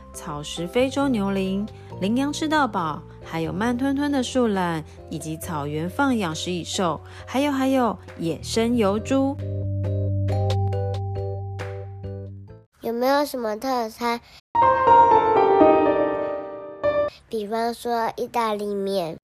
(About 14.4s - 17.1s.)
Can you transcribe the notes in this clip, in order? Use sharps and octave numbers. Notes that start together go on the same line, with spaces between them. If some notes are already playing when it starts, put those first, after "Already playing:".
A#5
C5 C6
A#4 A#5
A4 A5
G4 G5
D#4 D#5
D5
D5